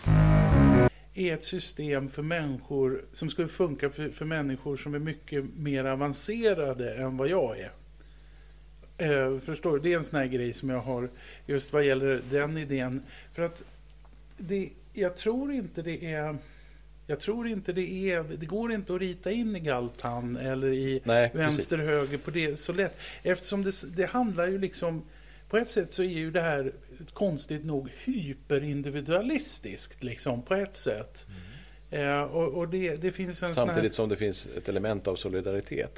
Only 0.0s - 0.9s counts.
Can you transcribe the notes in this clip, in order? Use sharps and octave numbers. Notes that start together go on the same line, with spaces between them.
G#1
C#2
B2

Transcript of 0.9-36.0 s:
är ett system för människor som skulle funka för, för människor som är mycket mer avancerade än vad jag är. Eh, förstår du? Det är en sån här grej som jag har just vad gäller den idén. För att det, jag tror inte det är jag tror inte det är, det går inte att rita in i Galtan eller i Nej, vänster höger på det så lätt. Eftersom det, det handlar ju liksom på ett sätt så är ju det här konstigt nog hyperindividualistiskt liksom på ett sätt. Eh, och och det, det finns en sån här... Samtidigt som det finns ett element av solidaritet.